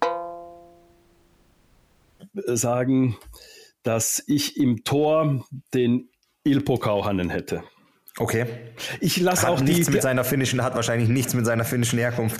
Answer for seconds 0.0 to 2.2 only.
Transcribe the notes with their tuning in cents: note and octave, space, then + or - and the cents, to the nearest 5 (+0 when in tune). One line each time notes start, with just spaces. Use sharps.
F3 -25 B4 +0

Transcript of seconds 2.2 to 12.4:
sagen, dass ich im Tor den Ilpo Kauhanen hätte. Okay. Ich lasse auch nichts die, mit seiner finnischen, hat wahrscheinlich nichts mit seiner finnischen Herkunft